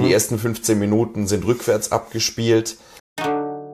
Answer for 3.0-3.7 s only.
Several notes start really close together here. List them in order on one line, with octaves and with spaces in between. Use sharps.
D#4 F#3 D3